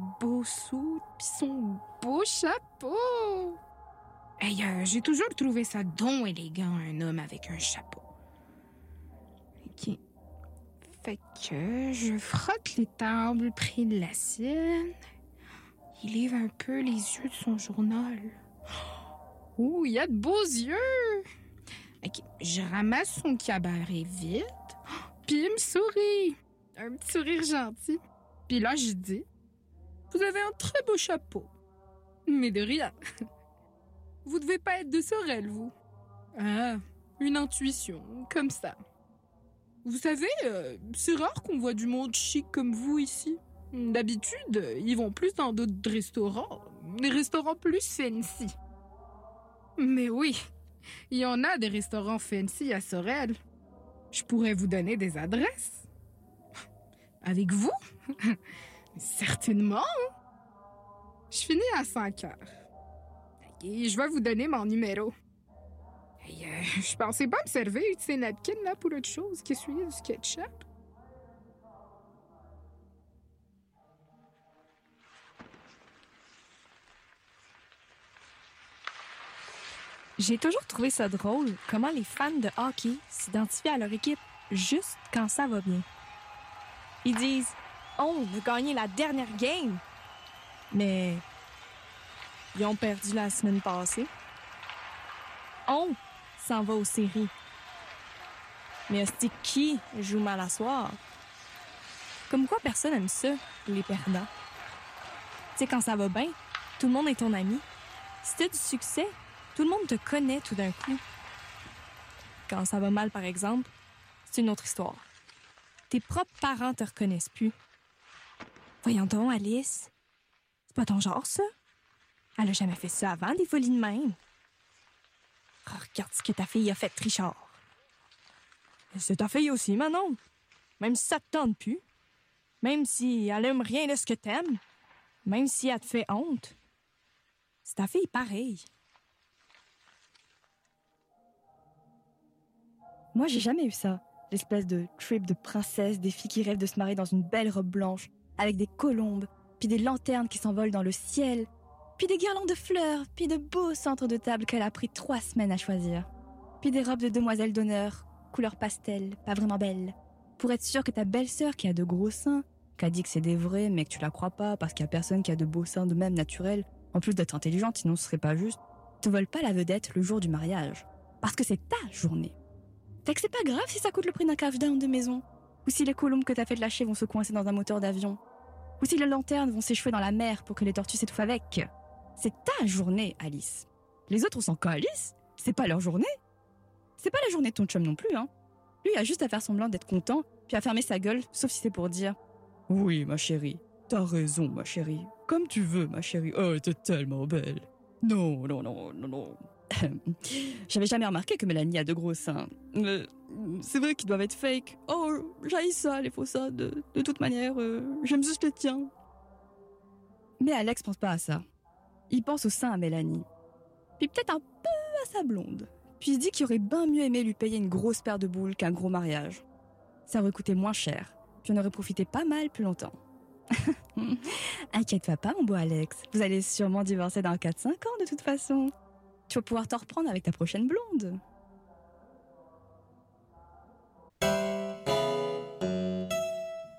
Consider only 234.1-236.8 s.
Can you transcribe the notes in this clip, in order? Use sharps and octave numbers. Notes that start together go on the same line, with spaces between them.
G3 C5 E5 F#5
C#3 E3 B3
F#2
E5